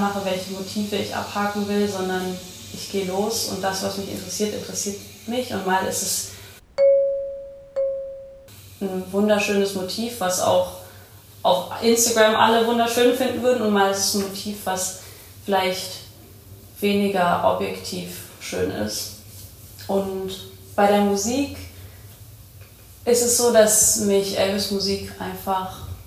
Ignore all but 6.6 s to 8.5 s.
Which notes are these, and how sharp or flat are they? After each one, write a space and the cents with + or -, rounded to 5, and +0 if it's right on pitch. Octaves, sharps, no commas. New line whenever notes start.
C#5 -10
C#5 -35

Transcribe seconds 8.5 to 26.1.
ein wunderschönes Motiv, was auch auf Instagram alle wunderschön finden würden und mal ist es ein Motiv, was vielleicht weniger objektiv schön ist. Und bei der Musik ist es so, dass mich Elvis Musik einfach